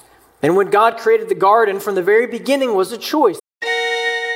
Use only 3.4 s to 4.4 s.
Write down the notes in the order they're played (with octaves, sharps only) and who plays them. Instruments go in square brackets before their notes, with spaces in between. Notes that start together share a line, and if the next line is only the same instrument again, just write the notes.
[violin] A#4 F#5 [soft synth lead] A#6